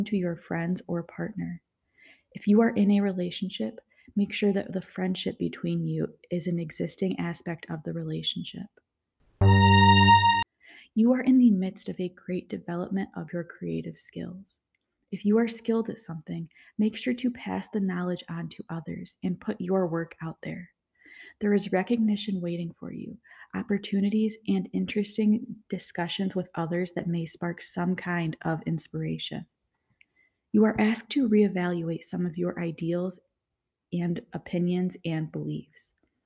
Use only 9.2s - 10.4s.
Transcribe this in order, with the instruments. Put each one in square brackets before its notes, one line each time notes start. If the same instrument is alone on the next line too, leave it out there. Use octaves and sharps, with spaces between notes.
[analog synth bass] G2 [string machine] A#5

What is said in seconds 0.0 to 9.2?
to your friends or partner. If you are in a relationship, make sure that the friendship between you is an existing aspect of the relationship.